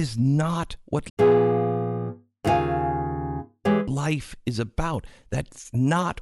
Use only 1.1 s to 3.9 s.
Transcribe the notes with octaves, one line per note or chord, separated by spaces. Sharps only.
A#2 F3 B3 G#4
D#2 C#3 E4 F4 G#5
E3 G#3 G4 C#5